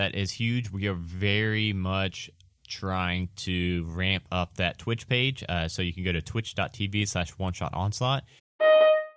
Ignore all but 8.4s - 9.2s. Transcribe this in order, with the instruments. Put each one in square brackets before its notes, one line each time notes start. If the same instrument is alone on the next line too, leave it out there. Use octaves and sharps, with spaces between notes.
[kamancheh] D#5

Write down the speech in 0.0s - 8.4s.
That is huge. We are very much trying to ramp up that Twitch page. Uh, so you can go to twitch.tv slash one shot onslaught.